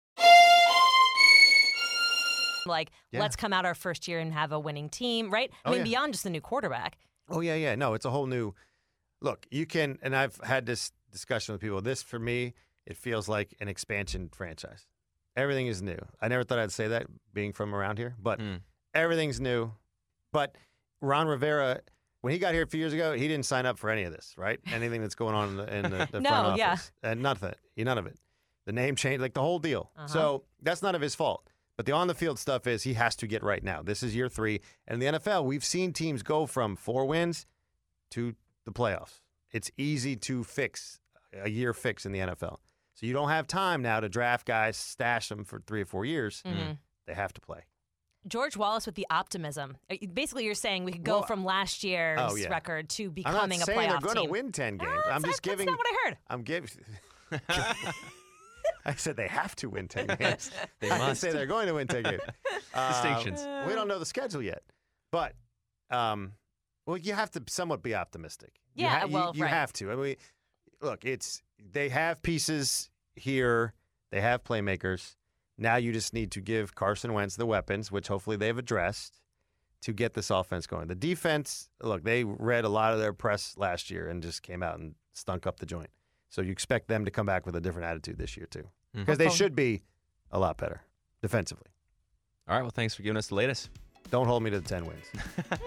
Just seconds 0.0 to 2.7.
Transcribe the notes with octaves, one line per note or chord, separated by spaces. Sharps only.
F5
C6
C#7
F6